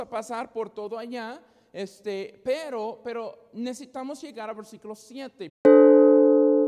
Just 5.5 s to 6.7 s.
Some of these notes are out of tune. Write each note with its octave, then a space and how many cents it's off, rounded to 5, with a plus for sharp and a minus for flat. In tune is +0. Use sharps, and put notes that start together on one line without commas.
D4 +0 A4 +0 C5 +0